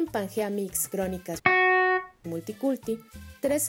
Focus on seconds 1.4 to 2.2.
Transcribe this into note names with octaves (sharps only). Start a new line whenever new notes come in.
F#4